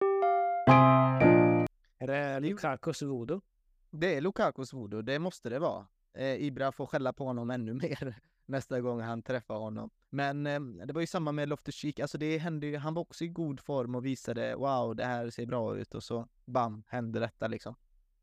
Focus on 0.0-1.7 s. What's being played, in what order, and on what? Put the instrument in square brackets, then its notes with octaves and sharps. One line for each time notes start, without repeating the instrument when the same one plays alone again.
[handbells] G4
F5
[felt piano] C3 G#5 D7 [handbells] E5 C6 D#6
[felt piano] A#2 F3 D4 [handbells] D#5 D7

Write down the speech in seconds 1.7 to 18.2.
Är det Lukakos voodoo? det är Lukakos voodoo, det måste det vara. Eh, Ibra får skälla på honom ännu mer nästa gång han träffar honom. Men eh, det var ju samma med Loftus-Cheek, alltså det hände ju, han var också i god form och visade wow, det här ser bra ut och så bam, hände detta liksom.